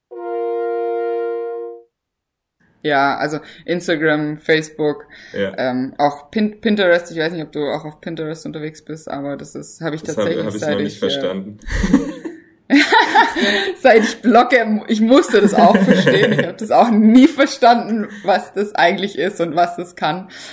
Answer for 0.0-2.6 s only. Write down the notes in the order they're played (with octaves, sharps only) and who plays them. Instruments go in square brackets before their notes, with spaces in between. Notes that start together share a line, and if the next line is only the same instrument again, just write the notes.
[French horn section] F4 A#4